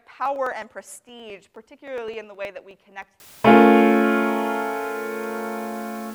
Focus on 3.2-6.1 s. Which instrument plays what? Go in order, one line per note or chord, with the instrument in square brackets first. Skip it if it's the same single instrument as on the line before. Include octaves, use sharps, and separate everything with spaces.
[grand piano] A3 C#4 F4 A#4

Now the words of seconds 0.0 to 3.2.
power and prestige, particularly in the way that we connect